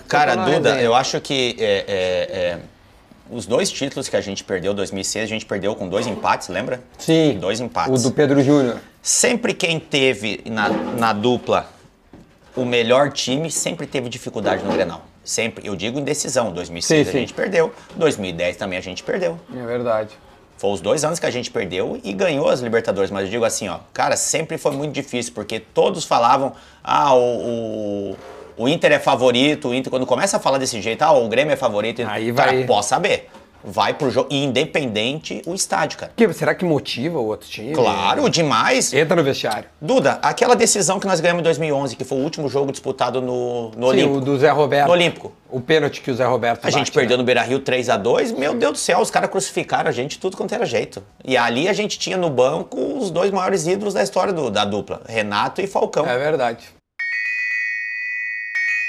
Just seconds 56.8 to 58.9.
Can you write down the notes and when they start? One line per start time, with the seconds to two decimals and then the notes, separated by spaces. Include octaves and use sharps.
56.99 A#6 C#7
57.12 B6 D#7
57.25 B6 D#7
57.38 B6
57.51 B6 D#7
58.55 A#6 C#7
58.68 B6 D#7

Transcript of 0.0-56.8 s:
Cara, tô na Duda, resenha." eu acho que é, é, é, os dois títulos que a gente perdeu, 2006, a gente perdeu com dois empates, lembra? Sim. Dois empates. O do Pedro Júnior. Sempre quem teve na, na dupla o melhor time sempre teve dificuldade no Grenal. Sempre. Eu digo em decisão. 2006 Sim, a sim. gente perdeu, 2010 também a gente perdeu. É verdade. Foi os dois anos que a gente perdeu e ganhou as Libertadores. Mas eu digo assim, ó, cara, sempre foi muito difícil, porque todos falavam, ah, o, o, o Inter é favorito, o Inter, quando começa a falar desse jeito, ah, o Grêmio é favorito, Aí cara, vai- pode saber. Vai pro jogo, e independente o estádio, cara. Que, será que motiva o outro time? Claro, demais. Entra no vestiário. Duda, aquela decisão que nós ganhamos em 2011, que foi o último jogo disputado no, no Sim, Olímpico. o do Zé Roberto. No Olímpico. O pênalti que o Zé Roberto A gente bate, perdeu né? no Beira-Rio 3 a 2 meu Deus do céu, os caras crucificaram a gente tudo quanto era jeito. E ali a gente tinha no banco os dois maiores ídolos da história do- da dupla, Renato e Falcão. É verdade.